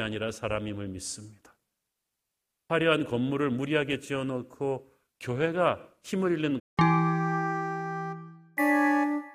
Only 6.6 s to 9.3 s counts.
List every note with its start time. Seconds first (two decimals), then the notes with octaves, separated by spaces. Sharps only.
6.79 E3 E4 G4
8.58 D4 C#5 D5 G#5 B6